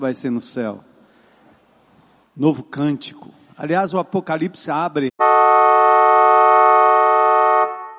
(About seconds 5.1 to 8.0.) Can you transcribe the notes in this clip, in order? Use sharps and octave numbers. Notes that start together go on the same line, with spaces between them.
F#4 A4 D#5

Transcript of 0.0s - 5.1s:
vai ser no céu. Novo cântico. Aliás, o Apocalipse abre